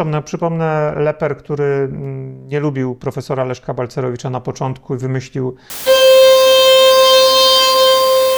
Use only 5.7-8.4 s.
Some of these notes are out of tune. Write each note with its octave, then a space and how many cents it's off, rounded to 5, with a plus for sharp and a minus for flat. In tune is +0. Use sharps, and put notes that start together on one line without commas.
C5 +5